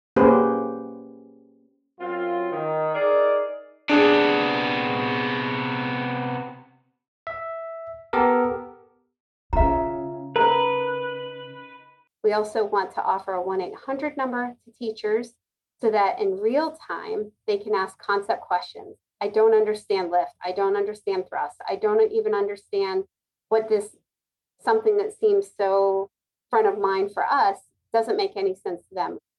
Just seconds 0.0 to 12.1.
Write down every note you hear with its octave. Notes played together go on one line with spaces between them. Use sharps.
A#3 C#4 G4 G#4 B4 C5
F#2 C4 F4
D#3
D#4 G#4 A#4 D5
C3 B3 D4 G#4
E5
B3 G4 A4 A#4
C#3 F4 E5 A#5
D#4 A#4 B4 A#5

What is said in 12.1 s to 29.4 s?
We also want to offer a 1 800 number to teachers so that in real time they can ask concept questions. I don't understand lift. I don't understand thrust. I don't even understand what this something that seems so front of mind for us doesn't make any sense to them.